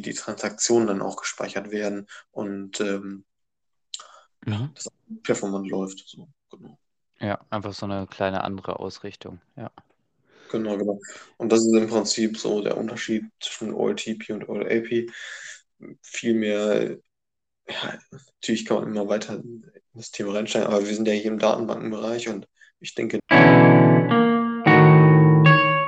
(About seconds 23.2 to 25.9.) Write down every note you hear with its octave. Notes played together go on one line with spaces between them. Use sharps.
B2 D3 E3 C#4 E4
A#3
A2 D#3 F#4
C#5